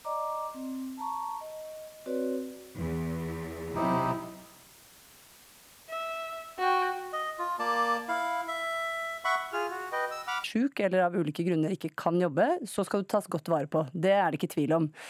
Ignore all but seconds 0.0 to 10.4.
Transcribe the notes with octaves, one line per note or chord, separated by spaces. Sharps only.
D5 D#5 A#5 D6
C4
A5 A#5 C#6
D#5
C4 F#4 B4 C#5 D5
E2
C3 F#3 D#4 E4 G4
E5
F#4 G5
D#5
F4
A#3 D5 A5
E4 F5
E5
E5 F#5 B5 C#6
F4 G#4 F6
F#4
B4 D#5 G5
E6
F#5 B5 D6 F6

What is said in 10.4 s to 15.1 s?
sjuk eller av ulike grunner ikke kan jobbe, så skal du tas godt vare på. Det er det ikke tvil om.